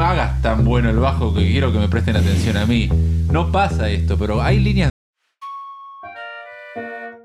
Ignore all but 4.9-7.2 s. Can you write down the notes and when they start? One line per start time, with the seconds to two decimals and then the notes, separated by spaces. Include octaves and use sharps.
5.42 C#6
6.03 F5 G5
6.15 A#4 D5
6.46 B4
6.76 A#3 F#4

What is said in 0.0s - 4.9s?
hagas tan bueno el bajo que quiero que me presten atención a mí. No pasa esto, pero hay líneas